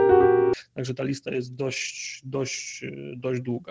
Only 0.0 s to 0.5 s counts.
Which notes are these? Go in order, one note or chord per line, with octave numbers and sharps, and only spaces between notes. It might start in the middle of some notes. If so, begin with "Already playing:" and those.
Already playing: G4 A#4
F#4
G4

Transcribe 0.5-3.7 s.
Także ta lista jest dość, dość, y, dość długa.